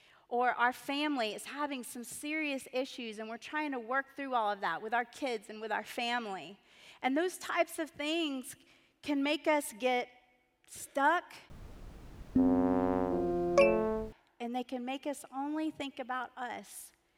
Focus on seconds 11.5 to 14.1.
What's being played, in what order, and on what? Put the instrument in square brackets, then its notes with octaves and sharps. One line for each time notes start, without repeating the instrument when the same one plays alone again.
[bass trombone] F#2 [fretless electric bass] C4
[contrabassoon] F3
[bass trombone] A3 [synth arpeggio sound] C#5 D7 E7